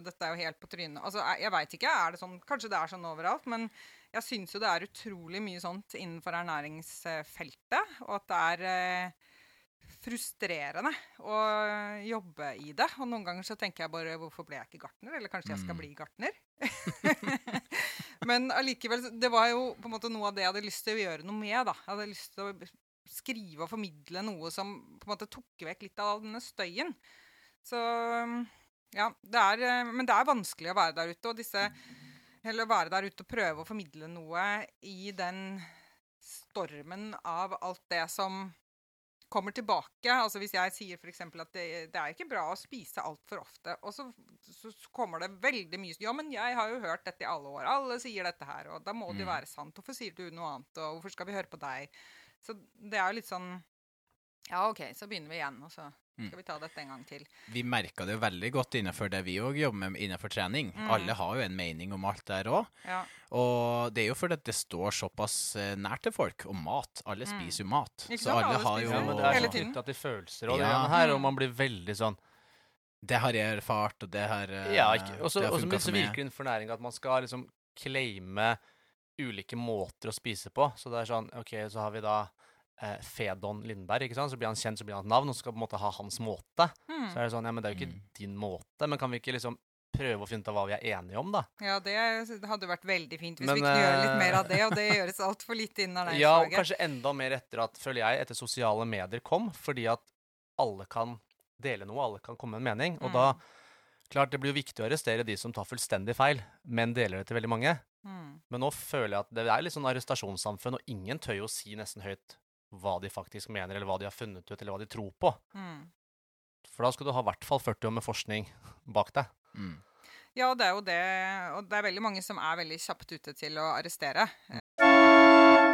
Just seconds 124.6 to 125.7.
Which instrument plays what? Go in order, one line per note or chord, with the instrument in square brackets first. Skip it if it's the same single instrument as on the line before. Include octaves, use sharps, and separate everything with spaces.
[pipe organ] C#4 E4 F5 A5 C#6